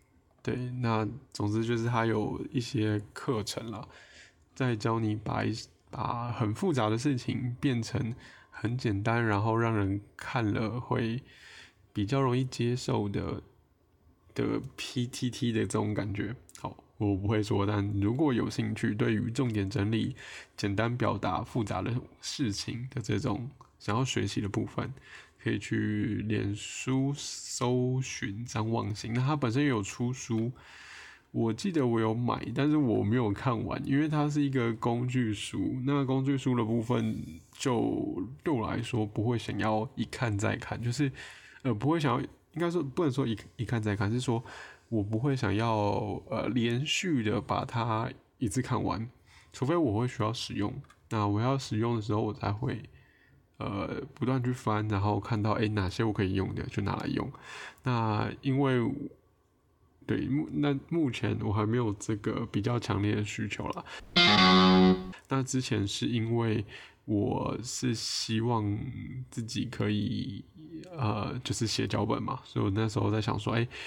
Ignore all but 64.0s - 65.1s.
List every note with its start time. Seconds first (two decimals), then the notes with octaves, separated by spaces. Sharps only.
64.17 F3
64.27 G#2
64.37 F#2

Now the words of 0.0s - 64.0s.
对，那总之就是它有一些课程了，在教你把一。把很复杂的事情变成很简单，然后让人看了会比较容易接受的 的 PTT 的这种感觉。好，我不会说，但如果有兴趣，对于重点整理、简单表达复杂的事情的这种想要学习的部分，可以去脸书搜寻张望行。那他本身有出书。我记得我有买，但是我没有看完，因为它是一个工具书。那工具书的部分，就对我来说不会想要一看再看，就是呃不会想要，应该说不能说一一看再看，是说我不会想要呃连续的把它一次看完，除非我会需要使用。那我要使用的时候，我才会呃不断去翻，然后看到诶哪些我可以用的就拿来用。那因为。对，目那目前我还没有这个比较强烈的需求了。